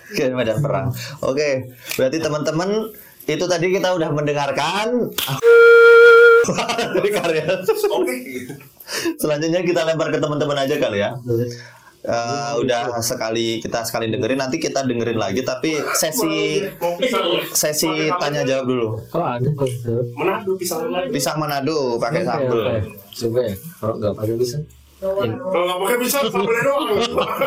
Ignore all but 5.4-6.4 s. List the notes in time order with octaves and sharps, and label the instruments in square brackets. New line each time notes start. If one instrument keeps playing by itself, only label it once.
[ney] A#4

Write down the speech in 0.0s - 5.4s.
Oke, Medan perang. Oke, berarti teman-teman itu tadi kita udah mendengarkan